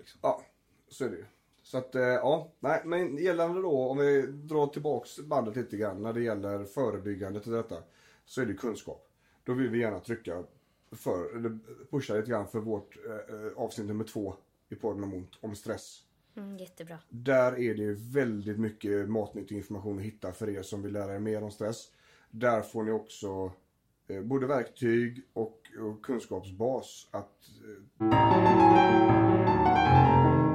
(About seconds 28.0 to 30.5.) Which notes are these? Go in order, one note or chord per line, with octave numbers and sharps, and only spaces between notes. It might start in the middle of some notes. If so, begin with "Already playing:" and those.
Already playing: A2
A1 A#5
F#3 A5
A5
A2
G#5
F#3 G5
A2
A1
F#3
D#2 A5
D#2 F#5
G5
F1 G#5
A5
F1 A#5
D#3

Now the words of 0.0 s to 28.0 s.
Liksom. Ja, så är det ju. Så att, eh, ja. Nej, men gällande då, om vi drar tillbaks bandet lite grann när det gäller förebyggandet och detta. Så är det kunskap. Då vill vi gärna trycka för, eller pusha lite grann för vårt eh, eh, avsnitt nummer två i podden om ont, om stress. Mm, jättebra. Där är det väldigt mycket matnyttig information att hitta för er som vill lära er mer om stress. Där får ni också eh, både verktyg och, och kunskapsbas att eh,